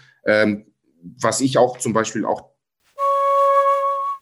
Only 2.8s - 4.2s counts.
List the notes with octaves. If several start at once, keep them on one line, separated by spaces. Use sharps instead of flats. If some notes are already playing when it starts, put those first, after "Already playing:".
C#5 C#6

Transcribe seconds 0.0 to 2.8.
Ähm, was ich auch zum Beispiel auch